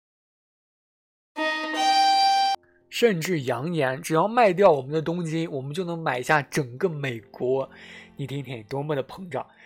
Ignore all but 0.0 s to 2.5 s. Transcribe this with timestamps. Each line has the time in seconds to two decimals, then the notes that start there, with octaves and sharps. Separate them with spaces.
1.37 D#4
1.75 G5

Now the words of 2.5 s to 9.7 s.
甚至扬言，只要卖掉我们的东京，我们就能买下整个美国。你听听，多么的膨胀